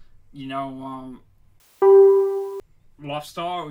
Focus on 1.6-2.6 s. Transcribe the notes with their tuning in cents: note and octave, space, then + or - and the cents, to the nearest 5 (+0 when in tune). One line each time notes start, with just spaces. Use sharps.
G4 +0 B5 +0